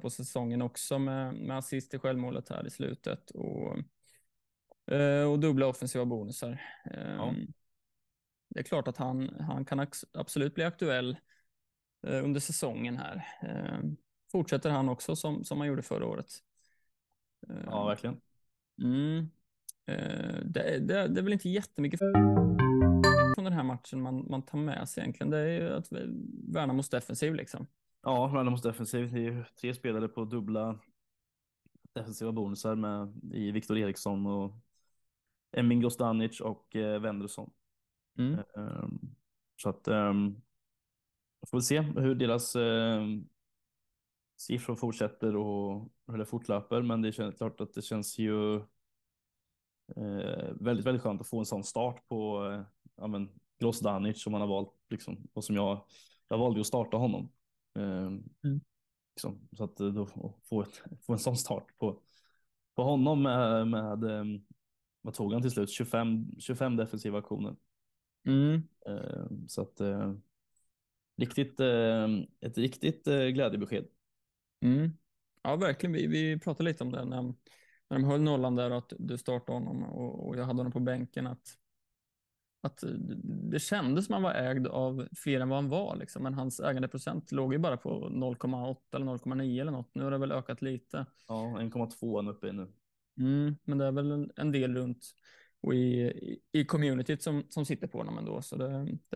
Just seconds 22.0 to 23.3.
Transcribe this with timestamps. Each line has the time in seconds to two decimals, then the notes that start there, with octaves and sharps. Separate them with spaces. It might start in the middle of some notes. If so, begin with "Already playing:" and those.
Already playing: G3
22.15 G#2
22.37 A#1
22.59 C3
22.81 F2
23.04 C3 D5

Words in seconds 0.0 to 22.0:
på säsongen också med, med assist i självmålet här i slutet. Och, eh, och dubbla offensiva bonusar. Ja. Det är klart att han, han kan absolut bli aktuell eh, under säsongen här. Eh, fortsätter han också som, som han gjorde förra året. Eh, Ja, verkligen. Mm. Eh, Det, det, det är väl inte jättemycket